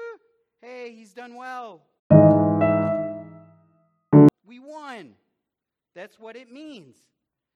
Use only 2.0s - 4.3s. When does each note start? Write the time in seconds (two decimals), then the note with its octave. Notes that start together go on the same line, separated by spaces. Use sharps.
2.10 G#2 E3 G#3 D#5
2.61 E5
4.13 D3 F#3 A3